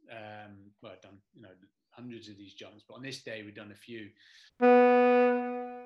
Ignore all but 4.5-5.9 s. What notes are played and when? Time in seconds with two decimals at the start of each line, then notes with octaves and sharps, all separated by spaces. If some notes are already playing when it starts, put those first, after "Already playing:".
4.62 B3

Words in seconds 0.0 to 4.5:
Um, well, I've done you know hundreds of these jumps, but on this day we've done a few.